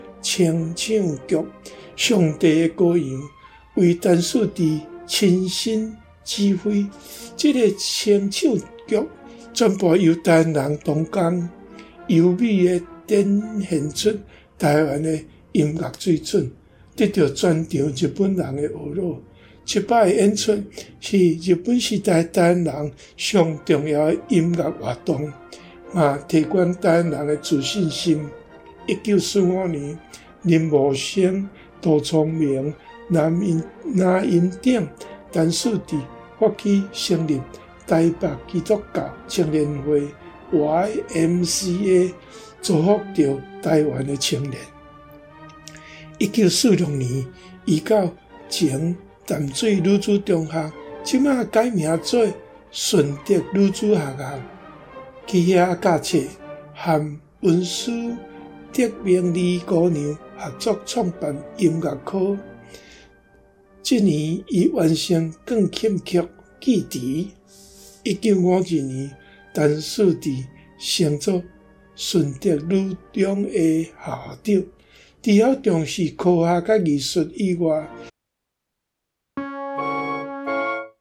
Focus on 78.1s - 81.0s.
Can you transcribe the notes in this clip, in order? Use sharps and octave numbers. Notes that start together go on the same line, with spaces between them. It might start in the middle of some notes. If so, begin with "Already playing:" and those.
C#4
C2 D3 C#6
A2 F5 C#6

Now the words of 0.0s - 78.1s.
《清唱剧》，上帝的羔羊为陈树弟亲身指挥，这个清唱剧。全部由台湾人同工优美的展现出台湾的音乐水准，得到全场日本人的欢乐。七摆的演出是日本时代台湾人上重要的音乐活动，嘛提高台湾人的自信心。一九四五年，林茂生、杜聪明、南音、南音等陈树弟发起成立。台北基督教青年会 （YMCA） 造福着台湾的青年。一九四六年，移到前淡水女子中学，即马改名做顺德女子学校，去遐教册，含文书德明里姑娘合作创办音乐科。这年，伊完成钢琴曲《记忆》。一九五二年，陈树弟升做顺德女中的校长，除了重视科学甲艺术以外，